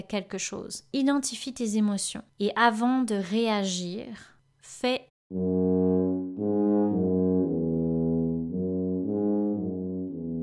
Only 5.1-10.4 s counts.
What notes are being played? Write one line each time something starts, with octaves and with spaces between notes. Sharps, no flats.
F#2
G#2
F#2
E2
F#2
G#2
F#2
E2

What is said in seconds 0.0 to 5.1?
quelque chose. Identifie tes émotions et avant de réagir, fais